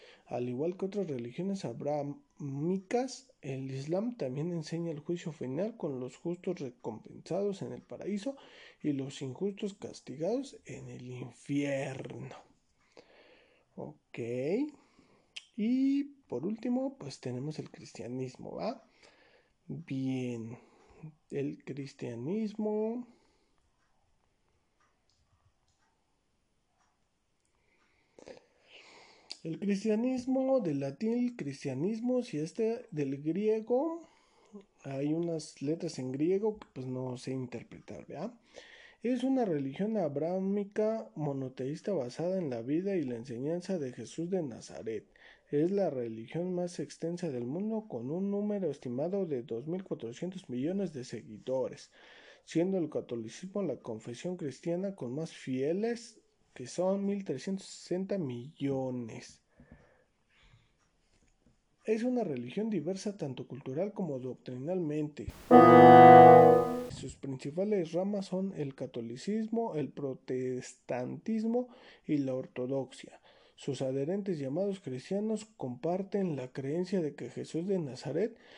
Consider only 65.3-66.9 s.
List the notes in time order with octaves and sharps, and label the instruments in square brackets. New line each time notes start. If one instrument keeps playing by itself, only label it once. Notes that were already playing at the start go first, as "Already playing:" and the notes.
[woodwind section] A#2 E3 B3